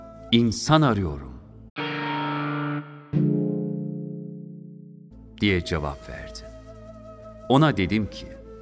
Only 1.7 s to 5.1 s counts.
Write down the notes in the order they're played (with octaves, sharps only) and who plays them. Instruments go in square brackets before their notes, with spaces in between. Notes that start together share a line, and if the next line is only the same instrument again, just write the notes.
[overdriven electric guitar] D3 A#4
[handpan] D3 F3 G#3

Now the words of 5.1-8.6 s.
diye cevap verdi. Ona dedim ki,